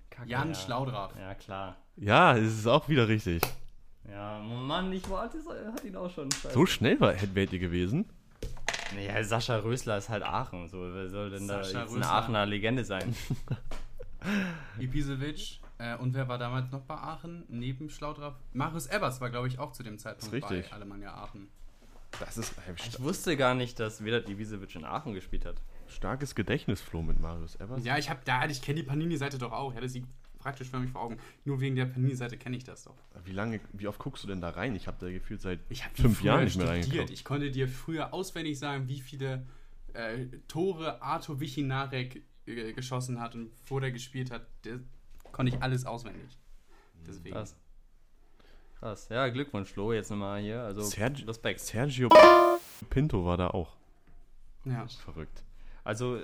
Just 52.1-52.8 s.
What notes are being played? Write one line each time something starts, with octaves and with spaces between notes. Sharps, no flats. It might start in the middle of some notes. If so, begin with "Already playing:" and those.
E4 F4 D5 D#5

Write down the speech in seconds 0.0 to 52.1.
Kacke, Jan ja. Schlaudraff. Ja, klar. Ja, es ist auch wieder richtig. Ja, Mann, ich warte, er hat ihn auch schon. Scheiße. So schnell war, wärt ihr gewesen. Naja, Sascha Rösler ist halt Aachen. So, wer soll denn da Sascha jetzt eine. Aachener Legende sein? Ibisevic. Äh, und wer war damals noch bei Aachen? Neben Schlaudraff? Marius Ebers war, glaube ich, auch zu dem Zeitpunkt Ist richtig. bei Alemannia Aachen. Das ist ein Ich wusste gar nicht, dass Vedat Ibisevic in Aachen gespielt hat. starkes Gedächtnisfloh mit Marius Evers. Ja, ich habe da, ich kenne die Panini-Seite doch auch. Ich hatte sie praktisch für mich vor Augen. Nur wegen der Panini-Seite kenne ich das doch. Wie lange, wie oft guckst du denn da rein? Ich habe da gefühlt seit Ich habe fünf Jahren nicht mehr studiert. reingeguckt. Ich konnte dir früher auswendig sagen, wie viele äh, Tore Arthur Wichinarek äh, geschossen hat und wo der gespielt hat. Der, konnte ich alles auswendig. Deswegen. Krass. Krass. Ja, Glückwunsch, Flo, jetzt nochmal hier. Also, Sergio, Respekt. Sergio